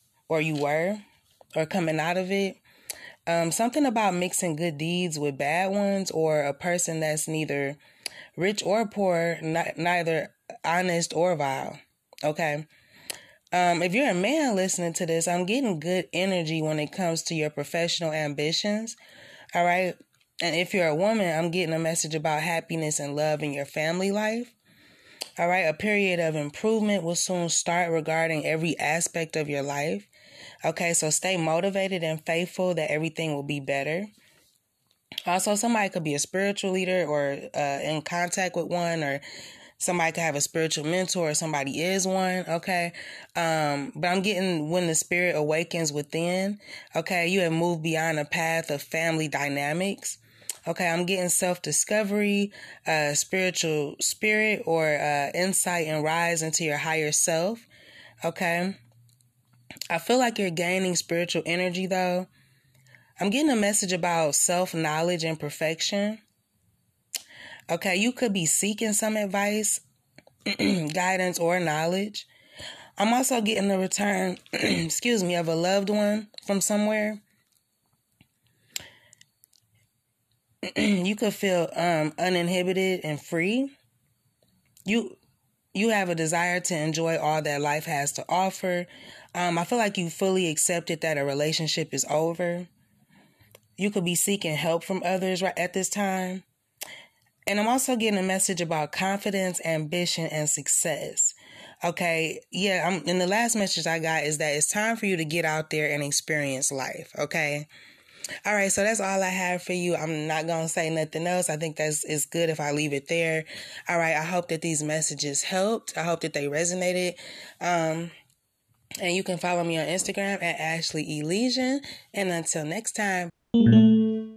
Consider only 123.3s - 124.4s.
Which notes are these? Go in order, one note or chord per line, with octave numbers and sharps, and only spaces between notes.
A#3
G#3
A#2
A3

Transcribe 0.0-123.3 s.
or you were, or coming out of it. Um, something about mixing good deeds with bad ones, or a person that's neither rich or poor, not, neither honest or vile. Okay. Um, if you're a man listening to this, I'm getting good energy when it comes to your professional ambitions. All right. And if you're a woman, I'm getting a message about happiness and love in your family life. All right. A period of improvement will soon start regarding every aspect of your life. Okay, so stay motivated and faithful that everything will be better. Also, somebody could be a spiritual leader or uh, in contact with one, or somebody could have a spiritual mentor, or somebody is one. Okay, um, but I'm getting when the spirit awakens within. Okay, you have moved beyond a path of family dynamics. Okay, I'm getting self discovery, uh, spiritual spirit, or uh, insight and rise into your higher self. Okay. I feel like you're gaining spiritual energy though. I'm getting a message about self knowledge and perfection. Okay, you could be seeking some advice, guidance, or knowledge. I'm also getting the return, excuse me, of a loved one from somewhere. you could feel um, uninhibited and free. You you have a desire to enjoy all that life has to offer. Um, I feel like you fully accepted that a relationship is over. You could be seeking help from others right at this time. And I'm also getting a message about confidence, ambition, and success. Okay. Yeah. I'm, and the last message I got is that it's time for you to get out there and experience life. Okay. All right, so that's all I have for you. I'm not going to say nothing else. I think that's is good if I leave it there. All right, I hope that these messages helped. I hope that they resonated. Um and you can follow me on Instagram at Ashley Elysian. And until next time,